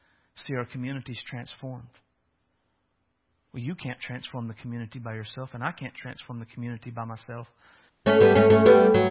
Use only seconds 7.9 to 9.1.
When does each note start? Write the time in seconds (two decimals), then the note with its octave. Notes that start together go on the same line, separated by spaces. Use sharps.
8.06 A3 C#4
8.21 G3 B3
8.35 A3 C#4
8.50 A3 C#4
8.66 G3 B3
8.94 F#3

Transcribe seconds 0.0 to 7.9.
see our communities transformed. Well, you can't transform the community by yourself, and I can't transform the community by myself.